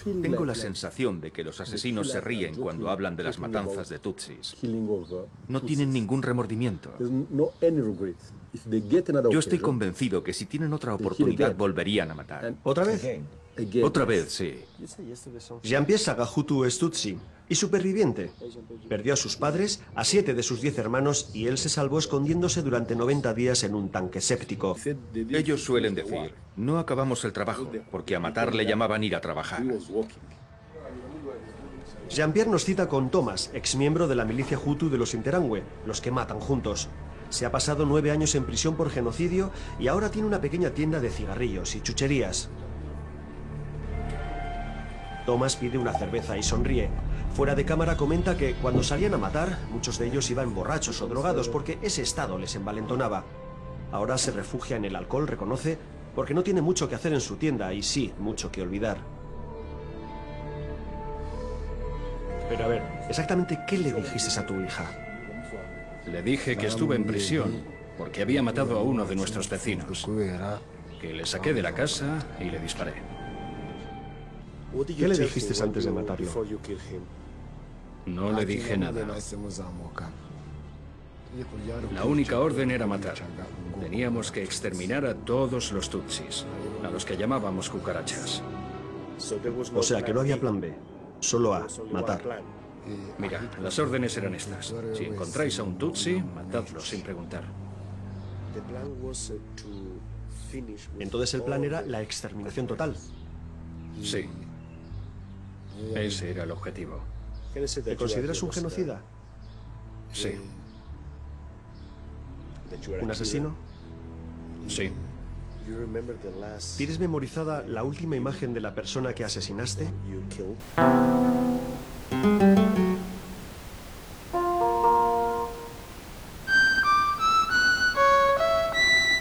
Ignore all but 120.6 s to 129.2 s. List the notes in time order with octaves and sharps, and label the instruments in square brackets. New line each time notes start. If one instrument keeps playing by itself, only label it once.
[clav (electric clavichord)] C3 E3 [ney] B3
[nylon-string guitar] C3
G#3
G3
A3
F#3
[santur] F4
A#3
A#3
[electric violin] G6
D6
E6
F#6
C#5
E5
B6